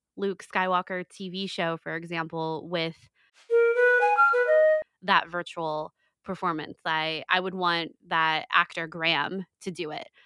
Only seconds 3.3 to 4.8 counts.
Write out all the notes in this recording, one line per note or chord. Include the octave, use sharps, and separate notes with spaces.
A#4
B4
G#5
F6
B4
D#5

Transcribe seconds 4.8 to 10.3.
that virtual performance. I I would want that actor Graham to do it